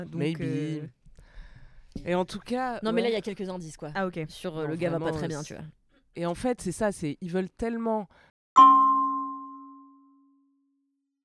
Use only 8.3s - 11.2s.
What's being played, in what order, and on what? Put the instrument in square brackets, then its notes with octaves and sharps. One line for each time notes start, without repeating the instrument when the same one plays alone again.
[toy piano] C#4 C6 E6